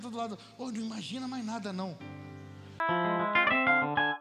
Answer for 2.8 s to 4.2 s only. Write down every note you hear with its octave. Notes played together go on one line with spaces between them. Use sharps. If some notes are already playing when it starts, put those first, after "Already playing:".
Already playing: E4
F3
G#3
G#3
C4 F4
D5
C4 E5
D3 F5
D3
D3 G#5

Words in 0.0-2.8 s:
que está do lado: oh, não imagina mais nada, não.